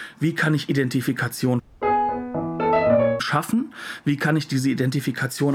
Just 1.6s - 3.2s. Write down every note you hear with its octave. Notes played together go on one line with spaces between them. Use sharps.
B3 G#4
B3
E3
B3 A4
E5
D#5
A#2 D5
C#5